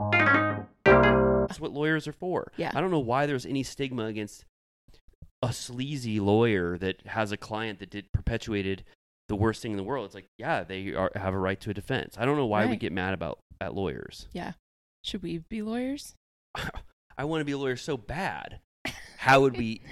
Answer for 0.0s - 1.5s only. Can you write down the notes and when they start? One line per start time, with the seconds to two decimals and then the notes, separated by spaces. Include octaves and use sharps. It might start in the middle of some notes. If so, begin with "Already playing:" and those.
Already playing: G#2
0.13 F4
0.20 D#4
0.26 C#4
0.34 D#4
0.86 C2 C3 G3 A#3 G4
1.03 G#4